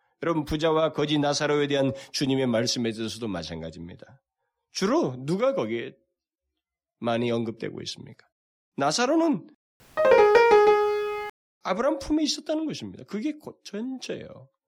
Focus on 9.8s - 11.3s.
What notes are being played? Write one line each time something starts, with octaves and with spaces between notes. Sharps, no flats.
D#5
C5
A#4
G#4
A#4
G#4
G#4